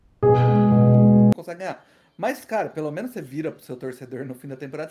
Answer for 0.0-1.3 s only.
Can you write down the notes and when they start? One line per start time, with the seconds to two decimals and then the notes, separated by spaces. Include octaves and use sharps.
0.23 B2 G#4
0.47 G#3
0.71 B2
0.95 G#3